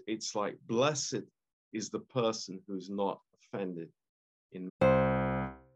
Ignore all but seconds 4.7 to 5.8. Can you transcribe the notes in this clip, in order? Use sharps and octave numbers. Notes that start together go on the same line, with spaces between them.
C2 C5